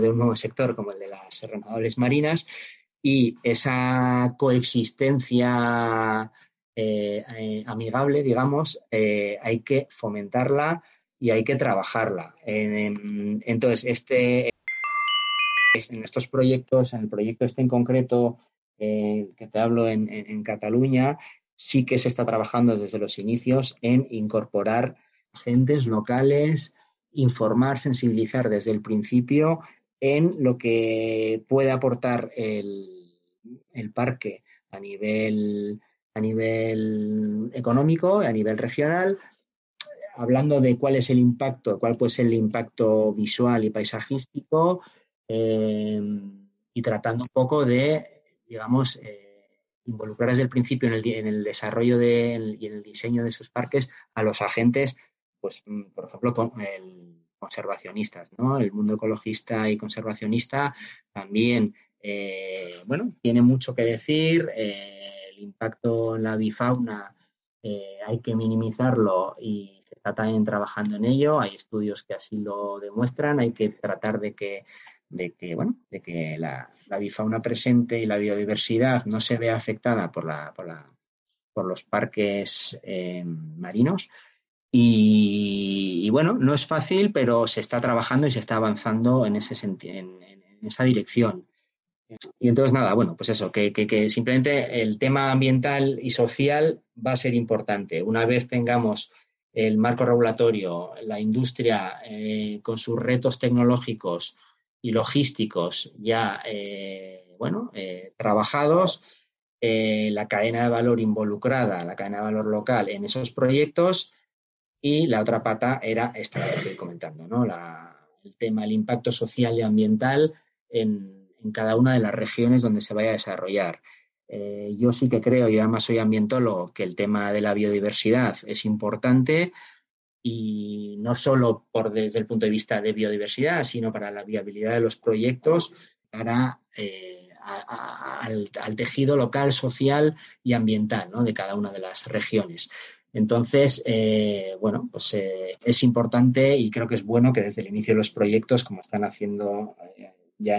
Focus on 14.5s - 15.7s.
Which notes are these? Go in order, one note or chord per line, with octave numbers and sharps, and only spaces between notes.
C7
D6
F#7
D#7
B6